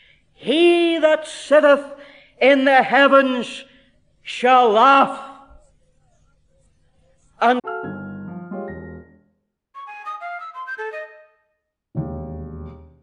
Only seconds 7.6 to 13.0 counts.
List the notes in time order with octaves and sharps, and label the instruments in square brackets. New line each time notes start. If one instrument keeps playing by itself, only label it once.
[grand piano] F#4 A4 F5 G#5 E6 F6
G1 D#3 G#6
F3
G#3 F4 G4 C#5
E1 A#6
[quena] C#6
G#5
D#6
F5
E6
C6
G6
A4
D#5
[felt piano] E1 D#2